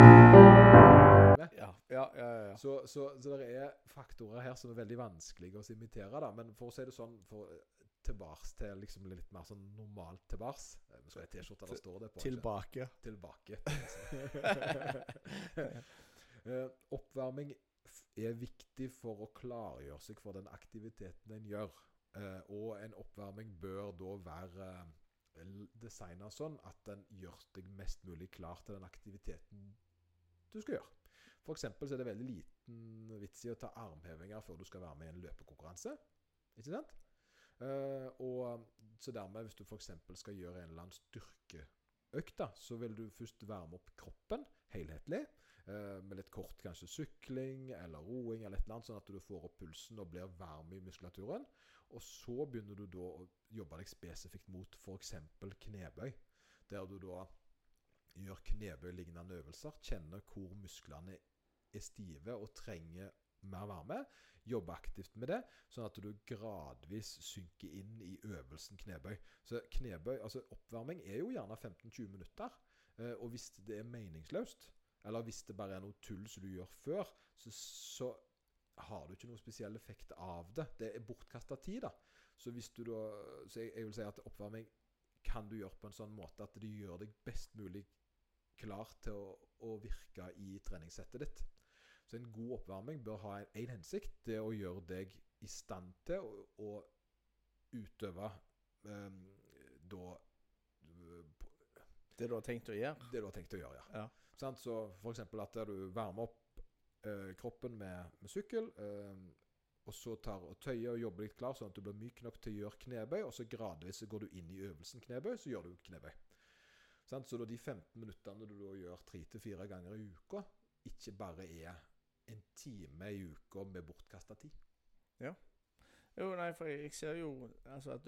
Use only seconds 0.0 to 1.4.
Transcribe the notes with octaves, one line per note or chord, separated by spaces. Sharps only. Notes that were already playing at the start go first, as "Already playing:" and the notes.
Already playing: A#1
G3
G1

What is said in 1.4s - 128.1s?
med? Ja, ja, ja, ja. Så, så, så, det er faktorer her som er veldig vanskelige å imitere. da, Men for å si det sånn for, tilbake til liksom litt mer sånn normalt tilbake. Eh, vi skal ha T-skjorte der står det på. Tilbake. Tilbake. uh, oppvarming er viktig for å klargjøre seg for den aktiviteten en gjør. Uh, og en oppvarming bør da være designa sånn at den gjør deg mest mulig klar til den aktiviteten du skal gjøre. For så er det veldig liten vits i å ta armhevinger før du skal være med i en løpekonkurranse. Ikke sant? Uh, og Så dermed, hvis du f.eks. skal gjøre en eller annen styrkeøkt, så vil du først varme opp kroppen helhetlig. Uh, med litt kort kanskje sykling eller roing, eller et eller annet, sånn at du får opp pulsen og blir varm i muskulaturen. Og så begynner du da å jobbe deg spesifikt mot f.eks. knebøy. Der du da gjør knebøy-lignende øvelser. Kjenner hvor musklene er stive og trenger mer varme. Jobbe aktivt med det, sånn at du gradvis synker inn i øvelsen knebøy. Så knebøy, altså oppvarming er jo gjerne 15-20 minutter. Eh, og hvis det er meningsløst, eller hvis det bare er noe tull som du gjør før, så, så har du ikke noen spesiell effekt av det. Det er bortkasta tid, da. Så hvis du da Så jeg, jeg, vil si at oppvarming kan du gjøre på en sånn måte at det gjør deg best mulig klar til å, å virke i treningssettet ditt. Så en god oppvarming bør ha én hensikt. Det å gjøre deg i stand til å, å utøve eh, da Det du har tenkt å gjøre? Det du har tenkt å gjøre, ja. ja. Sånn, så f.eks. at du varmer opp eh, kroppen med, med sykkel. Eh, og så tar og tøyer og jobber litt klar, sånn at du blir myk nok til å gjøre knebøy. Og så gradvis går du inn i øvelsen knebøy, så gjør du knebøy. Så de 15 minuttene du gjør tre til fire ganger i uka, ikke bare er en time i uka med bortkasta tid. Ja. Jo, nei, for jeg, ser jo altså, at